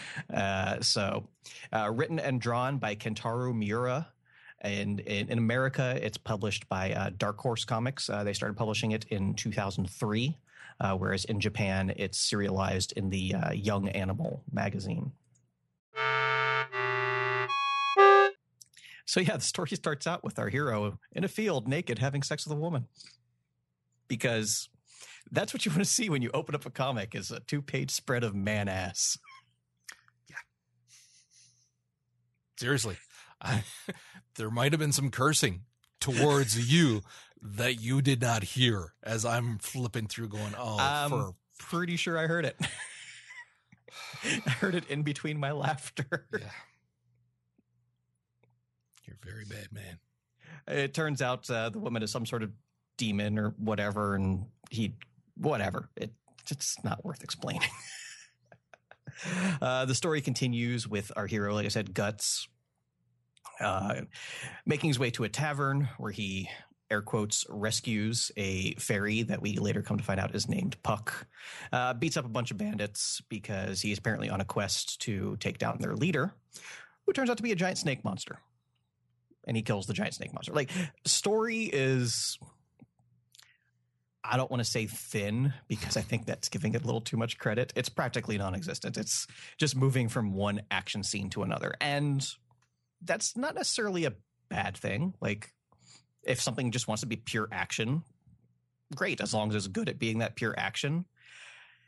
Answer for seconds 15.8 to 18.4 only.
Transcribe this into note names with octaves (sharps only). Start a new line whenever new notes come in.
C3 A4
B2 G4
G#5 C#6
G4 C5 C#5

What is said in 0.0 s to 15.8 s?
Uh, so, uh, written and drawn by Kentaro Miura. And in, in America, it's published by uh, Dark Horse Comics. Uh, they started publishing it in 2003, uh, whereas in Japan, it's serialized in the uh, Young Animal magazine.